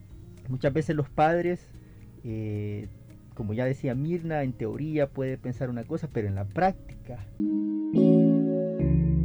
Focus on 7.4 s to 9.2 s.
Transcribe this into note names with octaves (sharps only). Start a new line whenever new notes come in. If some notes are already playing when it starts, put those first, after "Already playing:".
Already playing: G#3 D#4
E3 A3 C#4 F#4 C#5
C#2 C#3 E3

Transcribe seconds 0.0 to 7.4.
muchas veces los padres, eh, como ya decía Mirna, en teoría puede pensar una cosa, pero en la práctica,